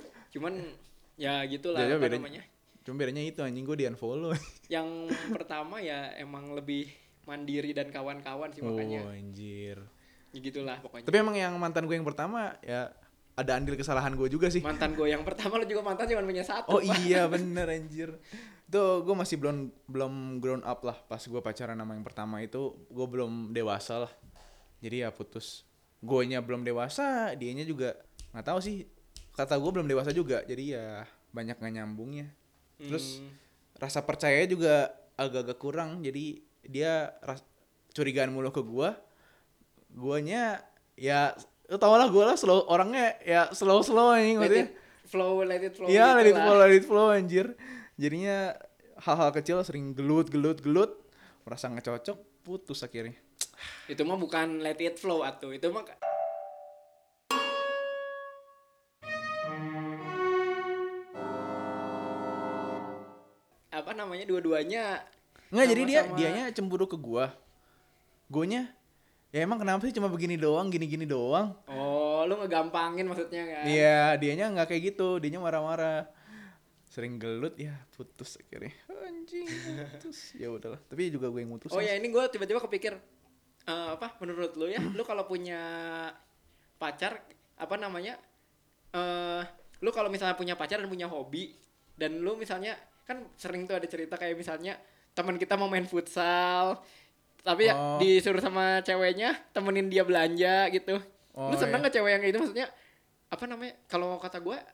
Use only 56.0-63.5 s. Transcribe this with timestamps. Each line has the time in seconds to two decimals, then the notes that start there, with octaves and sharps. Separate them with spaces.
56.02 D5 E5 F#5 G5
57.31 C#5
59.05 D#5
59.48 D#3
60.03 F#4
61.14 G#2 C3 F3 G3 D4 E5